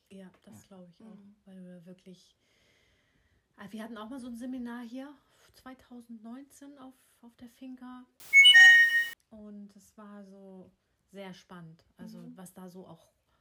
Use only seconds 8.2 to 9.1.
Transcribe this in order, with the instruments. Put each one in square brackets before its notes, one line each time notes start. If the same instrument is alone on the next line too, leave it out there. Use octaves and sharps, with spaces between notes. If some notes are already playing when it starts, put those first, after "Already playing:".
[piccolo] C#7
F#7
A#6